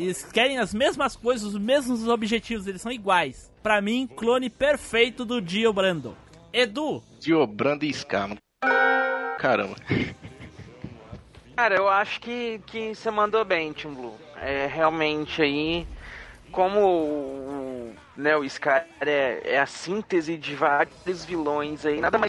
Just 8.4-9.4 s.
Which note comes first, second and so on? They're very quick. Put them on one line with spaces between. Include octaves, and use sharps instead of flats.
C4 F#5 A#4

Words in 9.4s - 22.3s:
Caramba. Cara, eu acho que, que você mandou bem, Tim Blue. É realmente aí, como o, né, o Scar é, é a síntese de vários vilões aí, nada mais